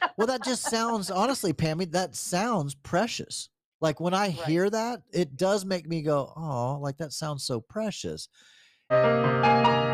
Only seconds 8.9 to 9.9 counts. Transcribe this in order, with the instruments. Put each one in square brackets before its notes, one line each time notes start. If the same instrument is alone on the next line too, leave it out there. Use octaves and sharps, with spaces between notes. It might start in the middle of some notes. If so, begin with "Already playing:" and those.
Already playing: [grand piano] C3 D#5
A#3
C3
A#3 G#5
A#3 A#5